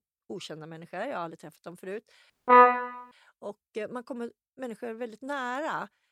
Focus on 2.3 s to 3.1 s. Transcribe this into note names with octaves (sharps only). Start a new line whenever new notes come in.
B3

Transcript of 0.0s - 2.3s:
okända människor. Jag har aldrig träffat dem förut.